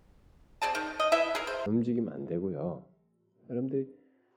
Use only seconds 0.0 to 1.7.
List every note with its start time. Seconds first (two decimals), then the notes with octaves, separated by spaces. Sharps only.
0.62 C4 G#4 D5 A5
0.75 D#3
1.00 D#5
1.12 E4 B4 E5
1.35 G#4 A#4
1.47 C5